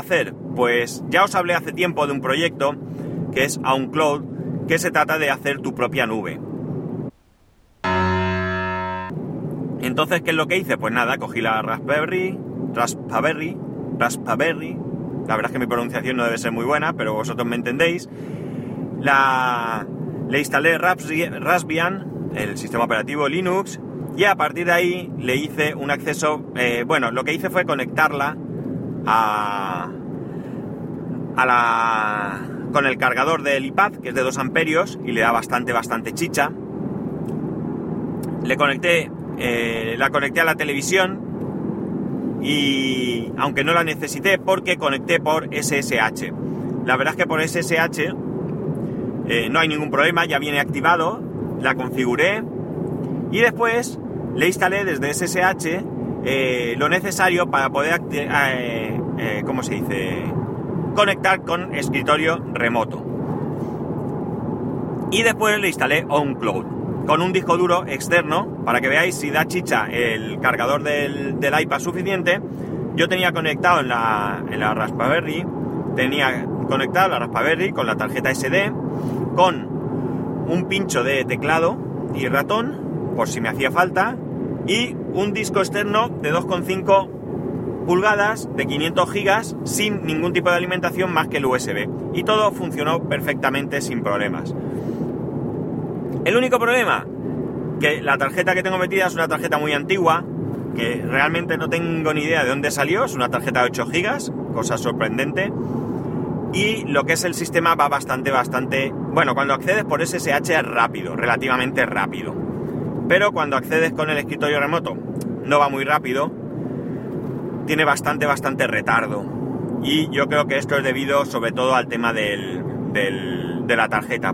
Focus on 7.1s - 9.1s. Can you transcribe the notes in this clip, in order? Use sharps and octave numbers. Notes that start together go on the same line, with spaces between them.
F#2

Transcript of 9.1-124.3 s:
Entonces, ¿qué es lo que hice? Pues nada, cogí la Raspberry, Raspberry, Raspberry, la verdad es que mi pronunciación no debe ser muy buena, pero vosotros me entendéis. La, le instalé Raspbian, el sistema operativo Linux, y a partir de ahí le hice un acceso, eh, bueno, lo que hice fue conectarla a, con el cargador del iPad, que es de 2 amperios, y le da bastante, bastante chicha. Le conecté, eh, la conecté a la televisión, y aunque no la necesité porque conecté por SSH. La verdad es que por SSH eh, no hay ningún problema, ya viene activado, la configuré y después le instalé desde SSH eh, lo necesario para poder, eh, ¿cómo se dice? Conectar con escritorio remoto. Y después le instalé OnCloud con un disco duro externo para que veáis si da chicha el cargador del, del iPad suficiente. Yo tenía conectado en la, en la Raspberry, tenía conectado la Raspberry con la tarjeta SD, con un pincho de teclado y ratón, por si me hacía falta, y un disco externo de 2,5 pulgadas de 500 gigas sin ningún tipo de alimentación más que el USB. Y todo funcionó perfectamente sin problemas. El único problema, que la tarjeta que tengo metida es una tarjeta muy antigua, que realmente no tengo ni idea de dónde salió, es una tarjeta de 8 gigas, cosa sorprendente. Y lo que es el sistema va bastante, bastante... Bueno, cuando accedes por SSH es rápido, relativamente rápido. Pero cuando accedes con el escritorio remoto no va muy rápido, tiene bastante, bastante retardo. Y yo creo que esto es debido sobre todo al tema del, de la tarjeta,